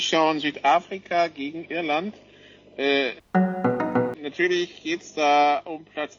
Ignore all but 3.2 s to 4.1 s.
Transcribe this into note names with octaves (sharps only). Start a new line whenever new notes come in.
F#3
B2
D#4
B2